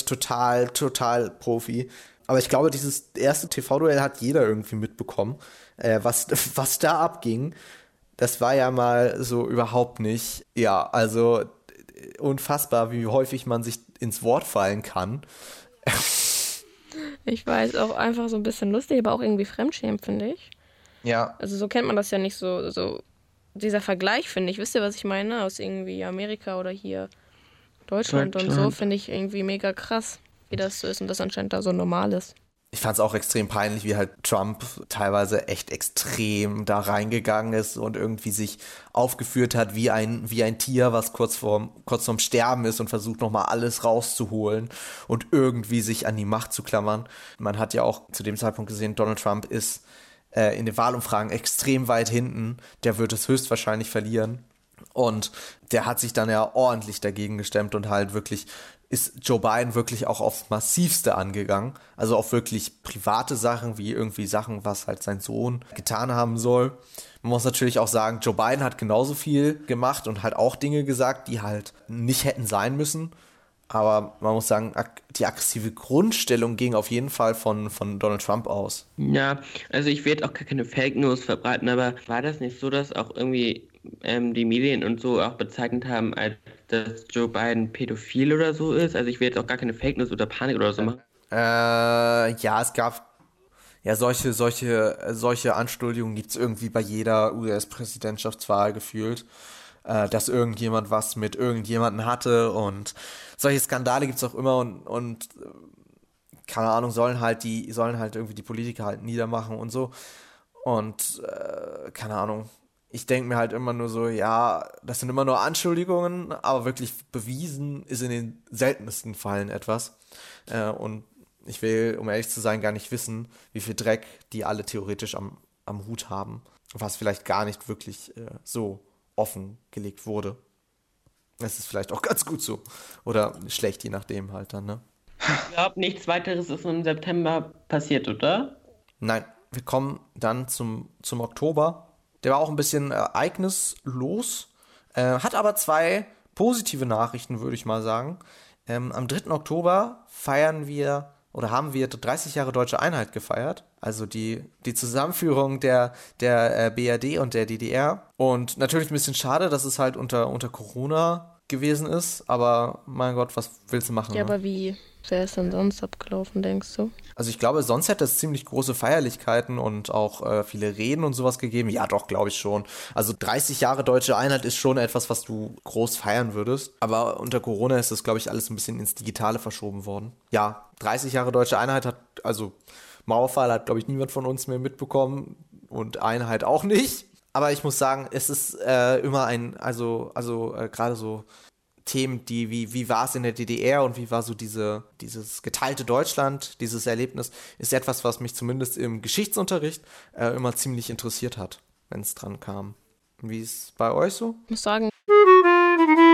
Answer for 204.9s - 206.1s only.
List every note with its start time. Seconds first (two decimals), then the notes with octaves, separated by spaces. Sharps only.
205.08 G#4
205.25 F#4
205.43 F4
205.77 E4
205.86 D#4
205.95 E4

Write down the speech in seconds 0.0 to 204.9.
total, total Profi. Aber ich glaube, dieses erste TV-Duell hat jeder irgendwie mitbekommen. Äh, was, was da abging, das war ja mal so überhaupt nicht. Ja, also unfassbar, wie häufig man sich ins Wort fallen kann. Ich weiß, auch einfach so ein bisschen lustig, aber auch irgendwie fremdschämen, finde ich. Ja. Also so kennt man das ja nicht so, so dieser Vergleich, finde ich. Wisst ihr, was ich meine? Aus irgendwie Amerika oder hier Deutschland, Deutschland. und so, finde ich irgendwie mega krass, wie das so ist und das anscheinend da so normal ist ich fand es auch extrem peinlich, wie halt Trump teilweise echt extrem da reingegangen ist und irgendwie sich aufgeführt hat wie ein, wie ein Tier, was kurz vorm, kurz vorm Sterben ist und versucht nochmal alles rauszuholen und irgendwie sich an die Macht zu klammern. Man hat ja auch zu dem Zeitpunkt gesehen, Donald Trump ist äh, in den Wahlumfragen extrem weit hinten. Der wird es höchstwahrscheinlich verlieren. Und der hat sich dann ja ordentlich dagegen gestemmt und halt wirklich ist Joe Biden wirklich auch aufs Massivste angegangen. Also auf wirklich private Sachen, wie irgendwie Sachen, was halt sein Sohn getan haben soll. Man muss natürlich auch sagen, Joe Biden hat genauso viel gemacht und halt auch Dinge gesagt, die halt nicht hätten sein müssen. Aber man muss sagen, die aggressive Grundstellung ging auf jeden Fall von, von Donald Trump aus. Ja, also ich werde auch gar keine Fake News verbreiten, aber war das nicht so, dass auch irgendwie ähm, die Medien und so auch bezeichnet haben, als dass Joe Biden pädophil oder so ist. Also ich will jetzt auch gar keine Fake News oder Panik oder so machen. Äh, ja, es gab ja solche, solche, solche Anschuldigungen gibt es irgendwie bei jeder US-Präsidentschaftswahl gefühlt. Äh, dass irgendjemand was mit irgendjemanden hatte und solche Skandale gibt es auch immer und, und keine Ahnung, sollen halt die, sollen halt irgendwie die Politiker halt niedermachen und so. Und äh, keine Ahnung, ich denke mir halt immer nur so, ja, das sind immer nur Anschuldigungen, aber wirklich bewiesen ist in den seltensten Fällen etwas. Äh, und ich will, um ehrlich zu sein, gar nicht wissen, wie viel Dreck die alle theoretisch am, am Hut haben, was vielleicht gar nicht wirklich äh, so offengelegt wurde. Das ist vielleicht auch ganz gut so. Oder schlecht, je nachdem halt dann, ne? Ich glaube, nichts weiteres ist im September passiert, oder? Nein, wir kommen dann zum, zum Oktober. Der war auch ein bisschen ereignislos, äh, hat aber zwei positive Nachrichten, würde ich mal sagen. Ähm, am 3. Oktober feiern wir oder haben wir 30 Jahre deutsche Einheit gefeiert, also die, die Zusammenführung der, der äh, BRD und der DDR. Und natürlich ein bisschen schade, dass es halt unter, unter Corona gewesen ist, aber mein Gott, was willst du machen? Ja, ne? aber wie wäre es denn sonst abgelaufen, denkst du? Also ich glaube, sonst hätte es ziemlich große Feierlichkeiten und auch äh, viele Reden und sowas gegeben. Ja, doch, glaube ich schon. Also 30 Jahre deutsche Einheit ist schon etwas, was du groß feiern würdest. Aber unter Corona ist das, glaube ich, alles ein bisschen ins Digitale verschoben worden. Ja, 30 Jahre deutsche Einheit hat, also Mauerfall hat, glaube ich, niemand von uns mehr mitbekommen und Einheit auch nicht. Aber ich muss sagen, es ist äh, immer ein, also, also äh, gerade so Themen, die, wie, wie war es in der DDR und wie war so diese, dieses geteilte Deutschland, dieses Erlebnis, ist etwas, was mich zumindest im Geschichtsunterricht äh, immer ziemlich interessiert hat, wenn es dran kam. Wie ist es bei euch so? Ich muss sagen,